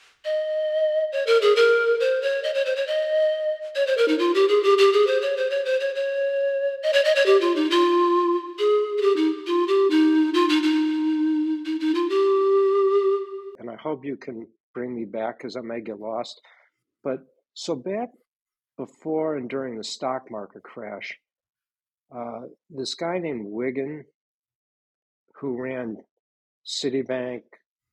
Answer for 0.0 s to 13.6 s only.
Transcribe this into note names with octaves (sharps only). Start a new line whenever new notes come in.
D#5
C#5
A#4
G#4
A#4
C5
C#5
D#5
C#5
C5
C#5
D#5
C#5
C5
A#4
D#4
F4
G4
G#4
G4
G4
G#4
C5
C#5
C5
C#5
C5
C#5
C#5
D#5
C#5
D#5
C#5
G4
F4
D#4
F4
G#4
G#4
G4
D#4
F4
G4
D#4
F4
D#4
D#4
D#4
D#4
F4
G4